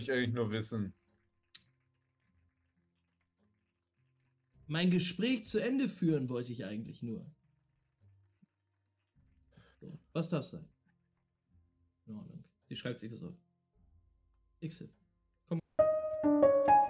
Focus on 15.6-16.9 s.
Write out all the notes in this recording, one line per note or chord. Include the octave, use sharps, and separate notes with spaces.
D#5
D4
C#5
G#5